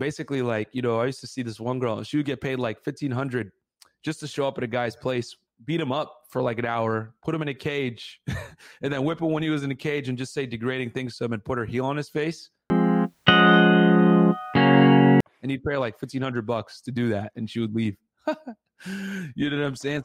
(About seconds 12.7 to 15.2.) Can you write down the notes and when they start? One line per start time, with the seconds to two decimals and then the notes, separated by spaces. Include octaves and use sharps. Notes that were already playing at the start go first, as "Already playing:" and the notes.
Already playing: F3 G#3 C4
13.28 F3 G#3 C#4 D#5 F#5
14.55 C#3 F#3 A#3 C#4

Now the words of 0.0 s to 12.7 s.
Basically, like you know, I used to see this one girl. She would get paid like fifteen hundred just to show up at a guy's place beat him up for like an hour, put him in a cage, and then whip him when he was in the cage and just say degrading things to him and put her heel on his face.